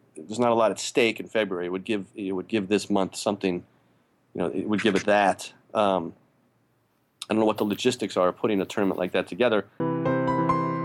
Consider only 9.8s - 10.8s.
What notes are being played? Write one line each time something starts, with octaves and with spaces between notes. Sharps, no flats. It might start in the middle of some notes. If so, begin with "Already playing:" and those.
Already playing: C3 E3 B4
C3 C5
B5
E3
C6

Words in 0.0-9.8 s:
there's not a lot at stake in February. It would give it would give this month something, you know, it would give it that. Um, I don't know what the logistics are of putting a tournament like that together.